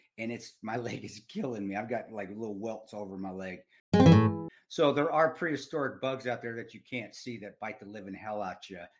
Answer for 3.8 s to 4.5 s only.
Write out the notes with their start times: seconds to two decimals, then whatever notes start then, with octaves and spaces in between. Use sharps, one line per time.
3.93 G#3
4.00 C4
4.06 E3
4.12 A2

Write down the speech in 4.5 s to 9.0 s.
So there are prehistoric bugs out there that you can't see that bite the living hell out you.